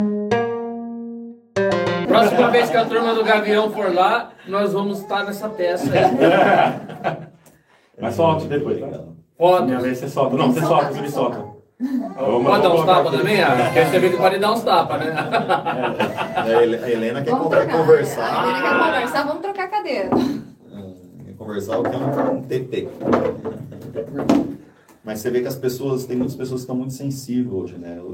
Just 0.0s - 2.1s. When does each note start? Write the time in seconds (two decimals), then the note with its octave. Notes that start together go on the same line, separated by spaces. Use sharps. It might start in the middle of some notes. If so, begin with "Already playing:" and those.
Already playing: G#3
0.31 A#3
1.56 G3
1.72 F3
1.87 F3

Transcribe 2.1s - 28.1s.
Próxima vez que a turma do Gavião for lá, nós vamos estar nessa peça aí. Mas solte depois, tá? Fotos. Minha vez você solta. Não, você solta, você me solta. Pode dar uns tapas também? Ah, você vê que pode dar uns tapas, né? A Hel- a Helena quer Vamos trocar. conversar. A Helena quer conversar, vamos trocar a cadeira. Quer conversar o que é um, TT. Mas você vê que as pessoas, tem muitas pessoas que estão muito sensíveis hoje, né?